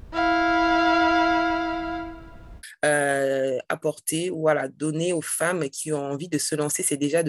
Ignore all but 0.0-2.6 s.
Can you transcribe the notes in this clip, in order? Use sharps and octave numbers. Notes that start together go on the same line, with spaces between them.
E4 F5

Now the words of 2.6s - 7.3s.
euh, apporter, voilà, donner aux femmes qui ont envie de se lancer, c'est déjà de